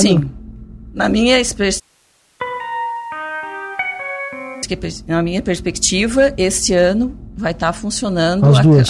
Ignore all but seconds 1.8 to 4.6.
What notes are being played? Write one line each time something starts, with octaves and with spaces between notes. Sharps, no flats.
B4
A#5
D#4
G4
F#5
C#5
C4